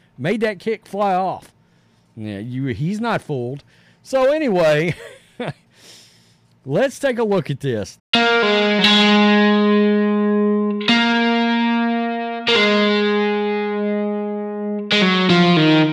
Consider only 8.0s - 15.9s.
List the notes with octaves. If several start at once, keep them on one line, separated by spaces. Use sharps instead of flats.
A#3
G#3
F#3
G#3
A#3
A#3
G#3
G#3
F#3
F3
D#3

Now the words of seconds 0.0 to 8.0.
made that kick fly off. Yeah, you He's not fooled. So anyway, let's take a look at this.